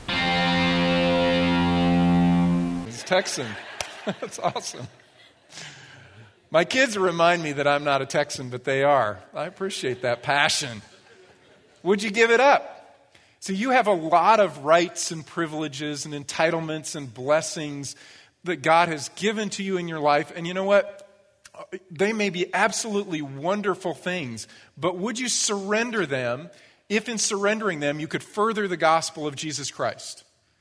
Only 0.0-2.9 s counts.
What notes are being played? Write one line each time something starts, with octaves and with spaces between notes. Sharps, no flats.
F3 C4